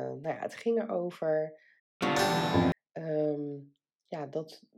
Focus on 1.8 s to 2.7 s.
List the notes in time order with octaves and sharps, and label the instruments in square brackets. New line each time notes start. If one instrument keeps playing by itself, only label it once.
[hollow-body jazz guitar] B2 D3 [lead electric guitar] G3 F4
[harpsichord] D4 G4
[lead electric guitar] E2
[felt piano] F2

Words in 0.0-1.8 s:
nou ja, het ging erover